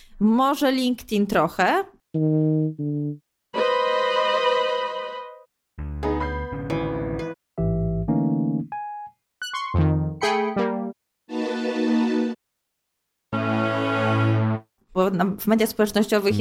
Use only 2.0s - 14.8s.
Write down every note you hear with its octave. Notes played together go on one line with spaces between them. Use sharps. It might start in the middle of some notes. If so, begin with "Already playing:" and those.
D#3
D3
B4 C5 D#5 B5
D2
B3 D#4 G#4
B5 G6 C7
A1 D3 C#4
G#1 E3
B4
A1 G#2 E3 G4 E5
D3 E3 A3 A#3 C#4 D#4
G#5
F#6
C6 C#6
F2 D#3
A3 G#4 G5 B5 C#7
G3 A#3
A#3 D#4 F#4 B4 A5
A2 E3 C#4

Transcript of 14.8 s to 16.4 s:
bo w mediach społecznościowych mhm.